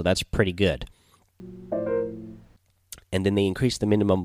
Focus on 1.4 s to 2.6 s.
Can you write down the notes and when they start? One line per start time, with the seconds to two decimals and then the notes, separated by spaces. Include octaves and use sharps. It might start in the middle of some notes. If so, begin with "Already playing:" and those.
Already playing: A#2 F#3
1.71 A2 F3 C5 D5
1.86 A#4 C5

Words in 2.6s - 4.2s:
And then they increased the minimum